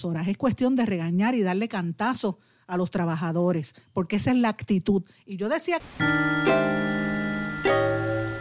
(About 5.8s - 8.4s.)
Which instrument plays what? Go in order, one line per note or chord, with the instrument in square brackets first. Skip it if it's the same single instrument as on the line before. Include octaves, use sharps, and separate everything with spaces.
[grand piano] D#3 D4 [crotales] F6 A6 B6
[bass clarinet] G#3 [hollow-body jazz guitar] G4 C5 E5
[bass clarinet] A2 [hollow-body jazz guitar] G4 C#5 D#5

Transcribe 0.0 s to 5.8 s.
horas. Es cuestión de regañar y darle cantazo a los trabajadores, porque esa es la actitud. Y yo decía